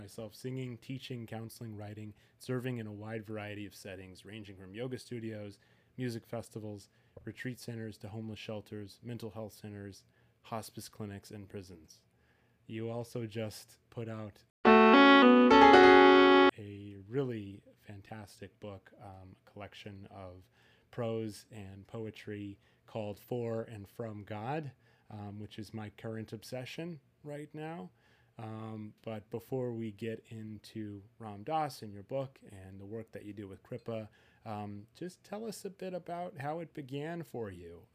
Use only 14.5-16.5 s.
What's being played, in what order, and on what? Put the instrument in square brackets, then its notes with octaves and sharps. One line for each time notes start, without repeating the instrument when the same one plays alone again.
[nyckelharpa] A3 [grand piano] F#4
[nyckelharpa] C#4
B3
[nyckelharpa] C#4 [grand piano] A4
[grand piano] G#4
F#4
G#4